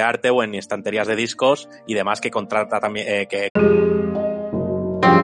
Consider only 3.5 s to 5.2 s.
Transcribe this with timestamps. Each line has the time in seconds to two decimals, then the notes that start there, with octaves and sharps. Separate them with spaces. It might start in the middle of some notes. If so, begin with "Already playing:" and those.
3.55 F2 G#3 G4 G#4
4.15 D#5
4.53 F#1 B2
5.03 G2 F3 C4 C#4 F4 G4 G#4 G5